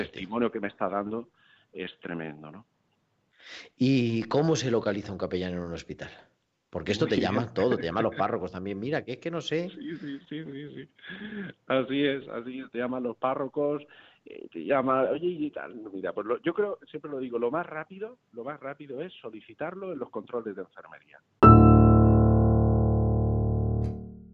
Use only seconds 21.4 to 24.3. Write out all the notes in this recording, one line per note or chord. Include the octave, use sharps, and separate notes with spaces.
D1 E6